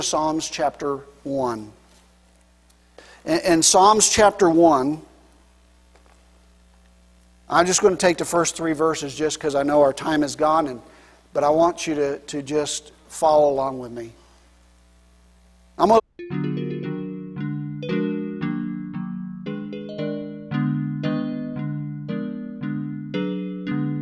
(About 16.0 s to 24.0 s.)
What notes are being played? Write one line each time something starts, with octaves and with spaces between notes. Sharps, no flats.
F4
D3 F#3 B3 D4 F#4
F4 G#4
F#4 A#4
F4 G#4
D#3 F#3 D4 F#4 A#4
D3 G#3 D4
B4
F3 G#3 D4 F#4 A#4
D#3 F#3 A#3 D4
D#3 F#3 A#3
D#3 G#3 D4 G#4 B4
G#4 B4
D#5
D#3 G#3 D4 A#4 D5
D3 G#3 B3 D4
D#3 G#3 B3 D4 B4 D#5
D3 G#3 D4
F3 G#3 B3 D4 A#4 D5
D3 G#3 B3 D4
F#3 D4 G#4 B4
D3 G#3 B3 D4